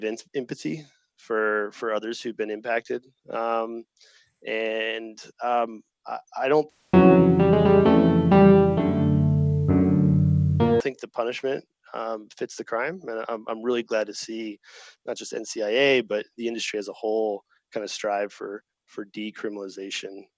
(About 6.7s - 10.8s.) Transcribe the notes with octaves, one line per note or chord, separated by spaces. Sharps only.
F2 C#3 E3 F#3
G3
G#3
G3
F2 C#3 E3 A3
G3
F#2 D3 A3
F#2 D3
A#2 A#3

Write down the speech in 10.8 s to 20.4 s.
think the punishment um, fits the crime. And I'm I'm really glad to see not just NCIA but the industry as a whole kind of strive for for decriminalization